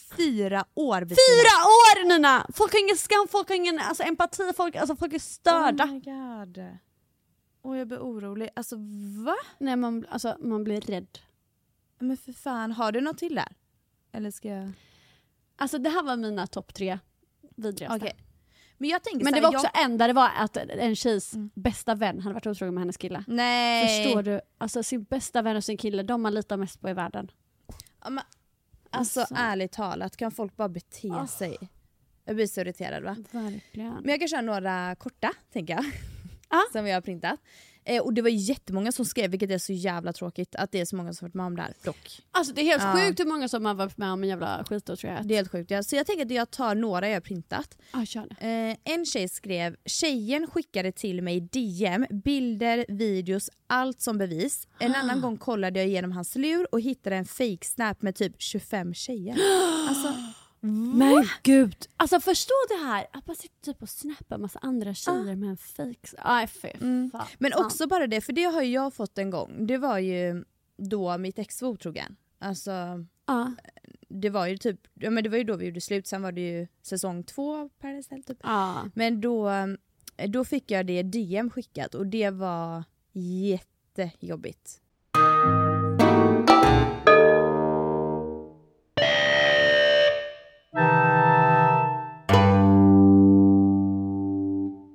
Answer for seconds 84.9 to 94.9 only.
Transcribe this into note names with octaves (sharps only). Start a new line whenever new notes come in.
D#3 D#6
G#2 E3 C4
A3 A#3 D#4 E4 F#4 G4
E4 G4 B5
C2 A#2 D3 C#4 G#4 F#5
D#2 A4 D#5
D5 E5
C3 D#3 E3 D#4 E5 A5
G2 B4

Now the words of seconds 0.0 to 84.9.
fyra år. vid Fyra år Nina! Folk har ingen skam, folk har ingen alltså, empati, folk, alltså, folk är störda. Oh my god. Och jag blir orolig. Alltså va? Nej, man, alltså, man blir rädd. Men för fan, har du något till där? Eller ska jag... Alltså det här var mina topp tre vidrigaste. Okej. Men jag tänker Men det här, var också jag... en där det var att en tjejs bästa vän hade varit otrogen med hennes kille. Nej. Förstår du? Alltså sin bästa vän och sin kille, de man litar mest på i världen. Ja, men, alltså, Alltså. ärligt talat, kan folk bara bete Ah. sig? Jag blir så irriterad va? Verkligen. Men jag kan köra några korta, tänker jag. Ja. Som vi har printat. Eh, och det var jättemånga som skrev, vilket är så jävla tråkigt att det är så många som varit med om det här. Dock. Alltså det är helt Ja. sjukt hur många som har varit med om en jävla skitotrohet. Det är helt sjukt. Ja. Så jag tänker att jag tar några jag har printat. Ah. Eh, en tjej skrev, tjejen skickade till mig DM, bilder, videos, allt som bevis. En annan gång kollade jag igenom hans lur och hittade en fake snap med typ 25 tjejer. Alltså, Men gud! Alltså förstå det här, att man sitter typ och snappar massa andra tjejer med en fejk... Aj fy fan. men också bara det, för det har jag fått en gång. Det var ju då mitt ex var otrogen. Alltså, Ja. det var ju typ, ja, men det var ju då vi gjorde slut, sen var det ju säsong två av Paradise Hotel typ. Ja. Men då, då fick jag det DM skickat och det var jättejobbigt.